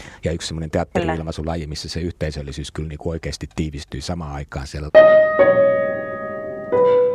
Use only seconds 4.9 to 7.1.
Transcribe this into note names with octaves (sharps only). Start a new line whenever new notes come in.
D#5
C#5
B4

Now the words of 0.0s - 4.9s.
Ja yksi semmoinen teatteri-ilmaisulaji, missä se yhteisöllisyys kyllä niin kuin oikeasti tiivistyy samaan aikaan siellä